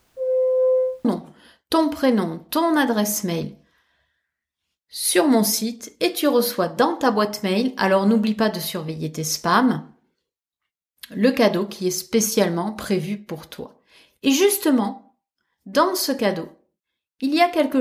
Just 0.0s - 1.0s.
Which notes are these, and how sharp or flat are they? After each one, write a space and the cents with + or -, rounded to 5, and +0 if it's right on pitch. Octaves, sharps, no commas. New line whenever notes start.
C5 -30